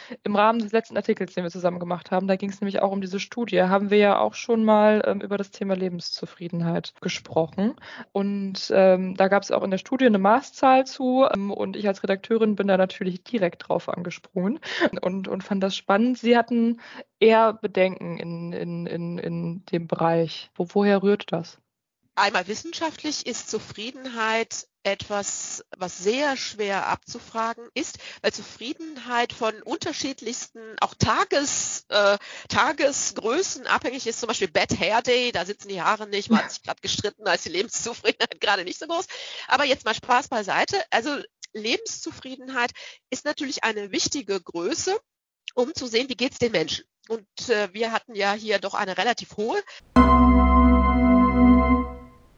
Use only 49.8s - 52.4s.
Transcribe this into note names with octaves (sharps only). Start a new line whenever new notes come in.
C2 B3 E5 C6